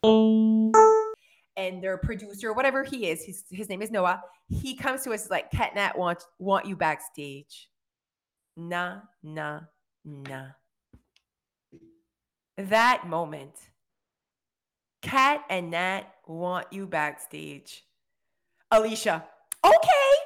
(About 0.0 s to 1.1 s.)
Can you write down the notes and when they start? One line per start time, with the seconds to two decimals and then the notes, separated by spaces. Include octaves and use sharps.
0.04 A3
0.74 A4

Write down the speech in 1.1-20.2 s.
and their producer, whatever he is, his, his name is Noah. He comes to us like, Kat Nat want want you backstage. Nah, nah, nah. That moment, Kat and Nat want you backstage. Alicia, okay.